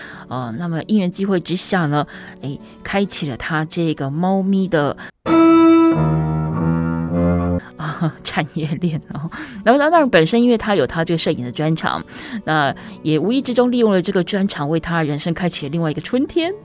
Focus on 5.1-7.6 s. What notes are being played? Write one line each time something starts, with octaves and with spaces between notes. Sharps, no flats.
E4
D#2
E2
F2